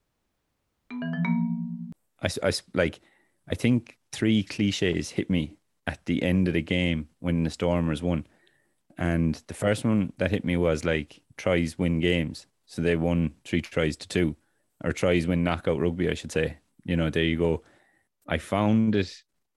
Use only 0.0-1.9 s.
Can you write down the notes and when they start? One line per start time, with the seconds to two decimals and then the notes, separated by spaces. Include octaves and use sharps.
0.91 B3
1.02 E3
1.13 F3
1.25 A#3